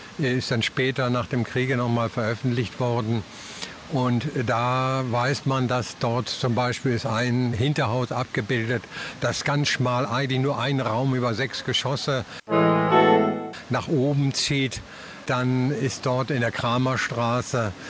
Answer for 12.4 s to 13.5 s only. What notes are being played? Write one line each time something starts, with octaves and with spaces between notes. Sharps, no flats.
A2 E3 G#3
A2 E3 G#3 B3 F#4 A4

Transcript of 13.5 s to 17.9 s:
nach oben zieht. Dann ist dort in der Kramerstraße,